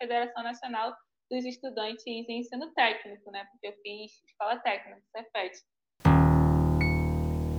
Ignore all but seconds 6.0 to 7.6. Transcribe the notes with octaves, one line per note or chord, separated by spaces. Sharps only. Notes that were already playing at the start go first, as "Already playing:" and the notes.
D#1
C#7